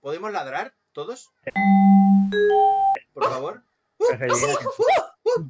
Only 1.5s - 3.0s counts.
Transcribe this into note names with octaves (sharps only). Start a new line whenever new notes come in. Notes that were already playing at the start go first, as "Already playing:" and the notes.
G3
G#4
G5